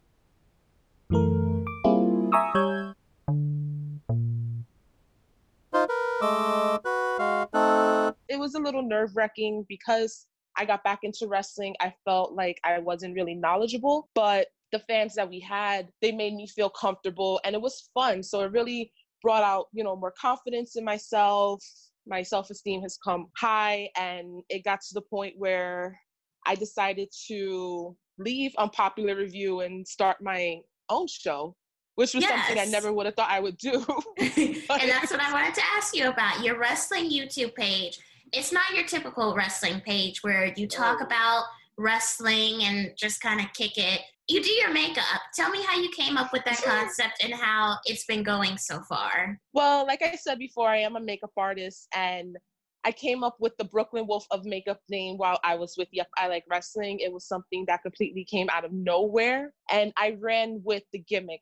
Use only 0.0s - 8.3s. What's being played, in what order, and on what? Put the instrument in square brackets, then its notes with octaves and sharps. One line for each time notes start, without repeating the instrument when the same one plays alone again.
[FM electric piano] F#2 E3 A3 A#4
D6
G3 A#3 C4 E4 F4 G#4
E5 G#5 A#5 C#6 D#6 E6
G3 C#5 E6 G6 G#6
[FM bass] D3
A#2
[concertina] D#4 F4 C5
A#4 B4
G#3 A3 D#5 D6 E6
F#4 B4 F#6
G#3 F#4 F5
A3 C4 D#4 A4 F#6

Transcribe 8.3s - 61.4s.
it was a little nerve wracking because I got back into wrestling. I felt like I wasn't really knowledgeable, but the fans that we had, they made me feel comfortable and it was fun. So it really brought out, you know, more confidence in myself. My self esteem has come high and it got to the point where I decided to leave Unpopular Review and start my own show which was yes. something I never would have thought I would do. and that's what I wanted to ask you about your wrestling YouTube page. It's not your typical wrestling page where you talk oh. about wrestling and just kind of kick it. You do your makeup. Tell me how you came up with that concept and how it's been going so far. Well, like I said before, I am a makeup artist and I came up with the Brooklyn Wolf of Makeup name while I was with Yup, I Like Wrestling. It was something that completely came out of nowhere. And I ran with the gimmick.